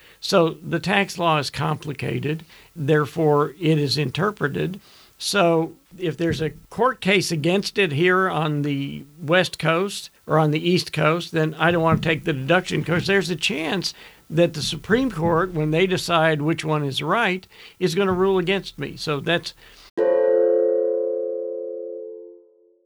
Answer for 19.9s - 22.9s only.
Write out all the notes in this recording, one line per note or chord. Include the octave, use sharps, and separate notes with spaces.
F4 A4 C5 C#5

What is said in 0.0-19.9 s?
So the tax law is complicated therefore it is interpreted. So if there's a court case against it here on the West Coast or on the East Coast, then I don't want to take the deduction because there's a chance that the Supreme Court, when they decide which one is right, is going to rule against me. So that's